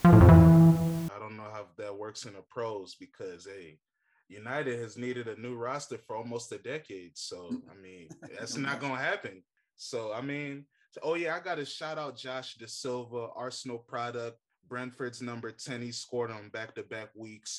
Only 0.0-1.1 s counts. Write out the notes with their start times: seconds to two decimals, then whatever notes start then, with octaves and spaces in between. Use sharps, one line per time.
0.05 F3
0.13 A2
0.21 F2
0.29 E3